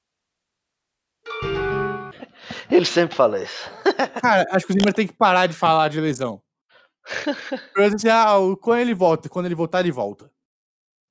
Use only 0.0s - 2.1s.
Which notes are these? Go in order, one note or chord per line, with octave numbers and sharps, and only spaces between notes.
A4 A#4 D6
F#1 E3 G4 A4 A#4 F5
F#4 G#4 D6
C#3 G#3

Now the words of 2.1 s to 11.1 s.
Ele sempre fala isso. Cara, acho que o Zimmer tem que parar de falar de lesão. Porque assim, ah, quando ele volta, quando ele voltar, ele volta.